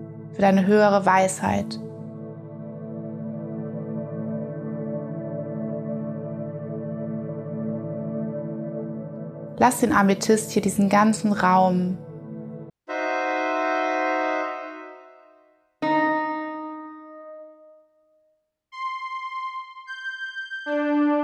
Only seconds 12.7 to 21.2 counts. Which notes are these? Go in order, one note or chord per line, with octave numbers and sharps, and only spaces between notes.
D#4 F#4 C5 E5
D#4
C6
G6
D4